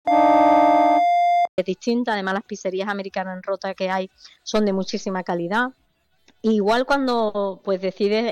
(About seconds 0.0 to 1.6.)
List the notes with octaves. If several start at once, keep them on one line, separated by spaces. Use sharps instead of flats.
D4 D#4 F5